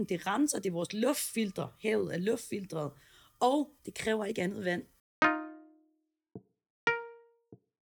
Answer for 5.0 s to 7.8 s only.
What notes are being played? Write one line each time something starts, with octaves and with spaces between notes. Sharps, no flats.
D#4 F4
A#4